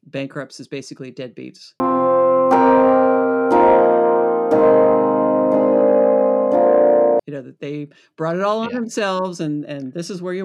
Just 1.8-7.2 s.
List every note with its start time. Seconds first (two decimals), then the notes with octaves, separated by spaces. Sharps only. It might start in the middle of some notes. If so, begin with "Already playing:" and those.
Already playing: C3 F3 C4
2.51 C4 G4 A#4 D#5
3.51 F3 A#3 D#4
4.51 C3 D#3 G#3 C4
5.52 G#3 D4 G#4
6.52 D3 F3 A#3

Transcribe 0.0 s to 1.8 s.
bankrupts as basically deadbeats